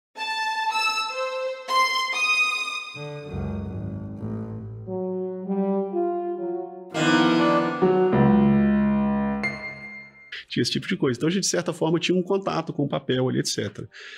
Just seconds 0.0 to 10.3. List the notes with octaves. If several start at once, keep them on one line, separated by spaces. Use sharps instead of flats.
A5
E6
C5
C6
D#6
D3
C#2 F#2
G#1
A1
F#3
G3
F4
F#3
D3 D#3 F3 A#3 B3 D#4 E4
D4
F#3
C#2
C7